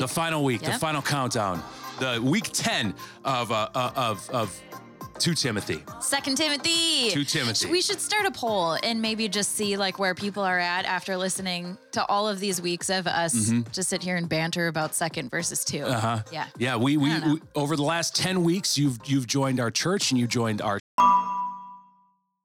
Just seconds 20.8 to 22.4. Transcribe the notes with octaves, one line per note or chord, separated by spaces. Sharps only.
B5 D6